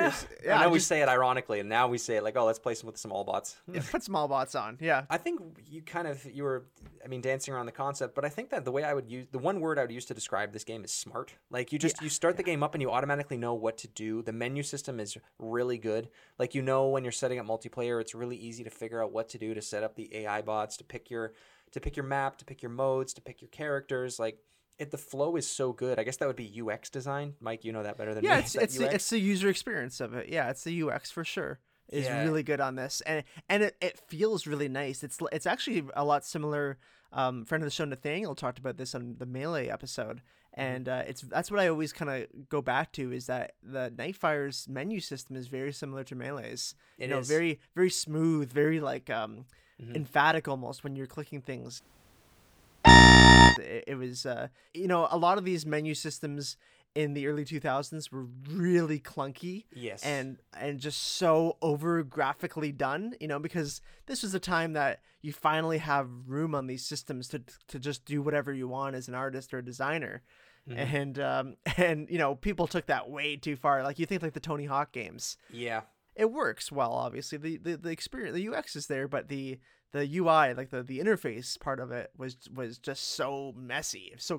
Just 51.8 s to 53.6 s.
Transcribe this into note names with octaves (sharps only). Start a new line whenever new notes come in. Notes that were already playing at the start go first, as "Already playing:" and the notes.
B1 A#5 A6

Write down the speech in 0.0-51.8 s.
years. Yeah, I know we say it ironically, and now we say it like, oh, let's play some with some all bots. yeah, put some all bots on. Yeah, I think you kind of you were, I mean, dancing around the concept, but I think that the way I would use the one word I would use to describe this game is smart. Like you just yeah. you start the game up and you automatically know what to do. The menu system is really good. Like you know when you're setting up multiplayer, it's really easy to figure out what to do to set up the AI bots to pick your to pick your map, to pick your modes, to pick your characters. Like it, the flow is so good. I guess that would be UX design. Mike, you know that better than yeah, me. it's it's the, it's the user experience of it. Yeah, it's the UX for sure. Is yeah. really good on this, and and it, it feels really nice. It's it's actually a lot similar. Um, friend of the show Nathaniel talked about this on the Melee episode, mm-hmm. and uh, it's that's what I always kind of go back to is that the Nightfire's menu system is very similar to Melee's. It you know, is. very very smooth, very like um, mm-hmm. emphatic almost when you're clicking things.